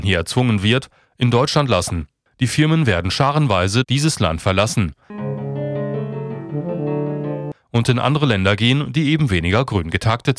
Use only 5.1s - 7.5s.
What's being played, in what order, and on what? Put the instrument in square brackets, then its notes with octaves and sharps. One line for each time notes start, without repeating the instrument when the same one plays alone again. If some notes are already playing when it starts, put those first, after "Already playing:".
Already playing: [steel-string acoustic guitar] G#3
[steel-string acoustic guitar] G#2 [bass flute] C#3
[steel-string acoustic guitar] G#2 [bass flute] C#3
[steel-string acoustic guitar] D4
G#3
A3
F#3
A2
[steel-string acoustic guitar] A2 [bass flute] D3
[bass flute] F3
[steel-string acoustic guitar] A3
[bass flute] D3
[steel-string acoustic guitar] F#3
G#3
F3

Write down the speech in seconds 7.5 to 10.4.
und in andere Länder gehen, die eben weniger grün getaktet